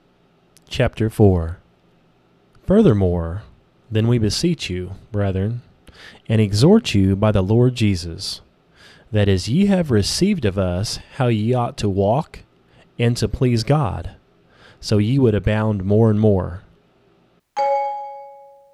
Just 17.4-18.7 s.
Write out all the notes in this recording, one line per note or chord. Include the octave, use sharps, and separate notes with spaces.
C#5 G#5